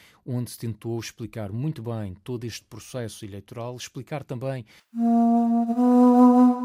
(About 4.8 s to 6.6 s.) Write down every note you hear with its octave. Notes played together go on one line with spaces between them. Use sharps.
A#3
A#3
B3